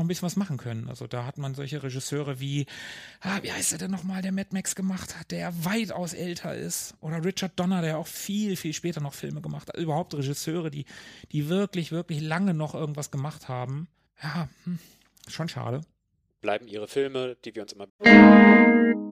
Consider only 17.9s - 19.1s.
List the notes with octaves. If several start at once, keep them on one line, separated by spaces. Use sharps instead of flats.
G#3 A#3 B3 D#4